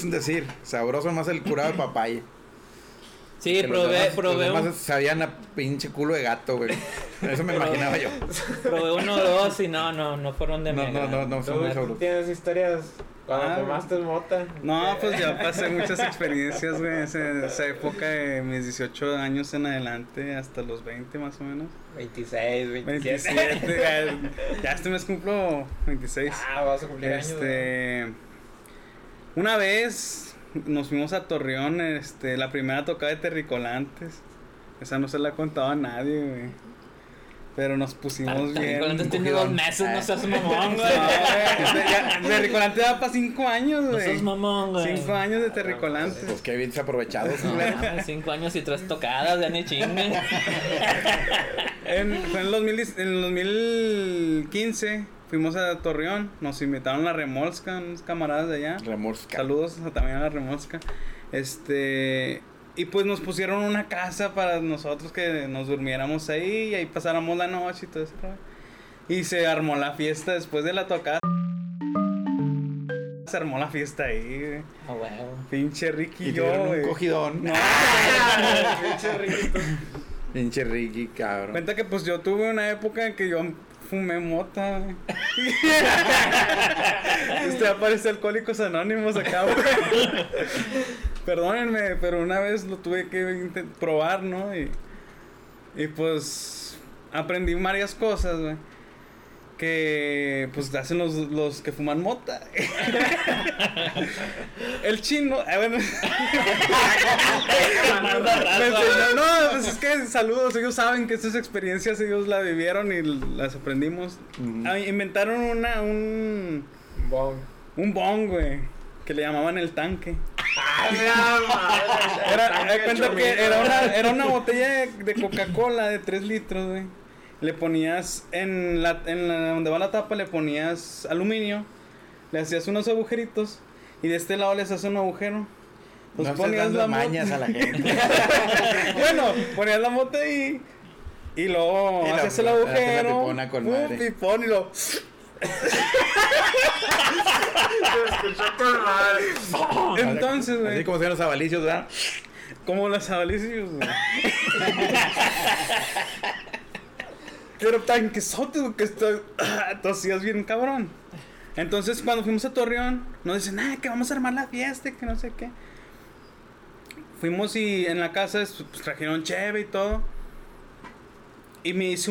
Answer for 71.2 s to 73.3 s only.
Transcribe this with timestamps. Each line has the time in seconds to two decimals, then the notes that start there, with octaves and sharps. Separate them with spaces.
71.23 F3
71.81 D4
71.95 G3
72.26 C#4
72.39 D3
72.89 B4